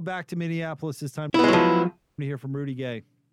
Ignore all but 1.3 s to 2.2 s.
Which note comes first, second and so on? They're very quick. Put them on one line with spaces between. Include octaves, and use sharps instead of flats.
E4 B3 G#3 F#3 F3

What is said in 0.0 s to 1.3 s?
back to Minneapolis. It's time